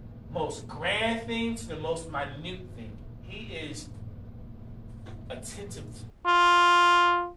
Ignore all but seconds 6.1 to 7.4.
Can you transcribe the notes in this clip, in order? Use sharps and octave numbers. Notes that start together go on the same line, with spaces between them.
F4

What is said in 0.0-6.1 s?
most grand thing to the most minute thing. He is attentive